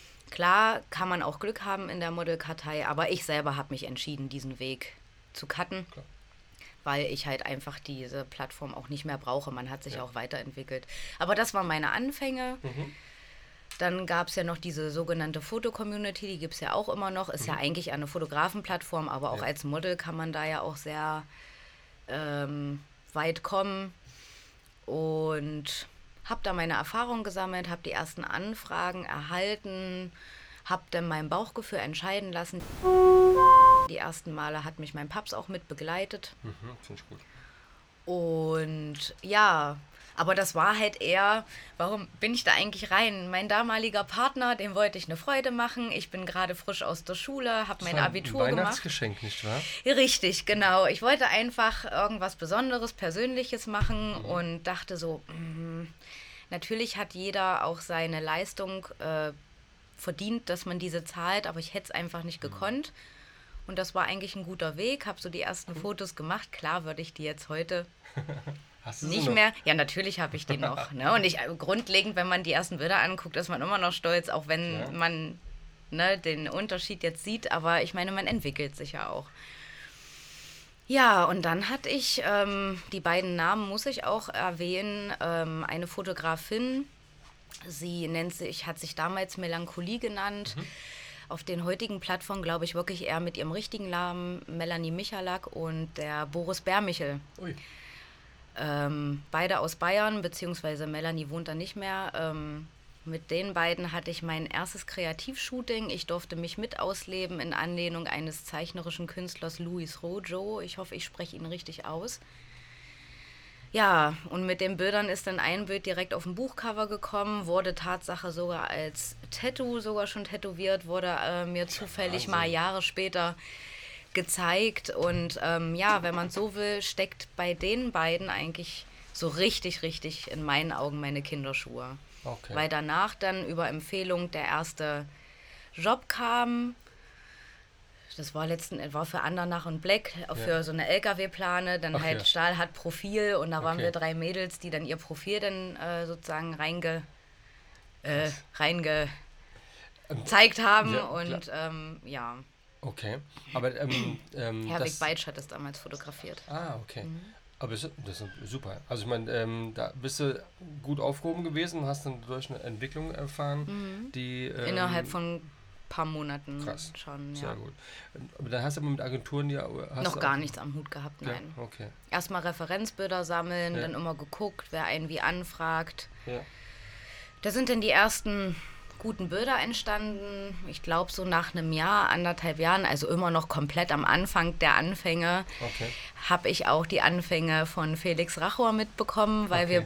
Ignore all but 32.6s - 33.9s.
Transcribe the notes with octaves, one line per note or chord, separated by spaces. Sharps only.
F#4
C5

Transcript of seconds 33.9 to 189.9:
Die ersten Male hat mich mein Paps auch mit begleitet. Mhm. Finde ich gut. Und ja, Aber das war halt eher, warum bin ich da eigentlich rein? Mein damaliger Partner, dem wollte ich eine Freude machen. Ich bin gerade frisch aus der Schule, habe mein Abitur ein gemacht. Weihnachtsgeschenk, nicht wahr? Richtig, genau. Ich wollte einfach irgendwas Besonderes, Persönliches machen Mhm. und dachte so, mm, natürlich hat jeder auch seine Leistung äh, verdient, dass man diese zahlt, aber ich hätte es einfach nicht Mhm. gekonnt. Und das war eigentlich ein guter Weg. Habe so die ersten Fotos gemacht. Klar würde ich die jetzt heute Hast du nicht noch? mehr. Ja, natürlich habe ich die noch. Ne? Und ich, grundlegend, wenn man die ersten Bilder anguckt, ist man immer noch stolz, auch wenn Ja. man ne, den Unterschied jetzt sieht. Aber ich meine, man entwickelt sich ja auch. Ja, und dann hatte ich, ähm, die beiden Namen muss ich auch erwähnen, ähm, eine Fotografin, sie nennt sich, hat sich damals Melancholie genannt. Auf den heutigen Plattformen glaube ich wirklich eher mit ihrem richtigen Namen Melanie Michalak und der Boris Bermichel. Ui. Ähm, beide aus Bayern, beziehungsweise Melanie wohnt da nicht mehr. Ähm, mit den beiden hatte ich mein erstes Kreativshooting. Ich durfte mich mit ausleben in Anlehnung eines zeichnerischen Künstlers Luis Rojo. Ich hoffe, ich spreche ihn richtig aus. Ja, und mit den Bildern ist dann ein Bild direkt auf dem Buchcover gekommen, wurde Tatsache sogar als Tattoo sogar schon tätowiert, wurde äh, mir zufällig mal Wahnsinn. Jahre später gezeigt. Und ähm, ja, wenn man so will, steckt bei den beiden eigentlich so richtig, richtig in meinen Augen meine Kinderschuhe. Okay. Weil danach dann über Empfehlung der erste Job kam. Das war letzten war für Andernach und Black, für so eine LKW-Plane, dann Ach halt ja. Stahl hat Profil und da waren Okay. wir drei Mädels, die dann ihr Profil dann äh, sozusagen reinge, äh, reinge gezeigt haben ja, und ähm, ja, Okay. Aber ähm, ähm, Herwig das, Beitsch hat es damals fotografiert. Ah, okay. Mhm. Aber das, das ist super. Also ich meine, ähm, da bist du gut aufgehoben gewesen, hast dann durch eine Entwicklung erfahren, die ähm, Mhm. Innerhalb von ein paar Monaten krass. schon, sehr ja. gut. Aber dann hast du aber mit Agenturen ja Noch gar nichts am Hut gehabt, Ja, nein. okay. Erstmal Referenzbilder sammeln, Ja. dann immer geguckt, wer einen wie anfragt. Ja. Da sind dann die ersten guten Bilder entstanden. Ich glaube, so nach einem Jahr, anderthalb Jahren, also immer noch komplett am Anfang der Anfänge, Okay. habe ich auch die Anfänge von Felix Rachor mitbekommen, weil wir Okay.